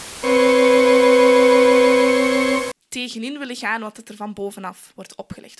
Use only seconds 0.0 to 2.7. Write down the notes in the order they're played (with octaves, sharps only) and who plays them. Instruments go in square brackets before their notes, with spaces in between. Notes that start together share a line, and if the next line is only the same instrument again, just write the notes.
[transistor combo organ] C4 C#5 [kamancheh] B4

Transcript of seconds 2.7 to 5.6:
tegenin willen gaan wat het er van bovenaf wordt opgelegd.